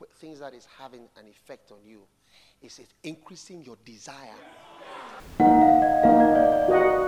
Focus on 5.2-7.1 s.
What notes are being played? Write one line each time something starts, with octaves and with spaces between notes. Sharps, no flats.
A#3 D#4 A#4 F#5
F5
D#5
A#3 D#4 A#4 F5
D#5
D5
D5
F#4 A#4 D#5 F#5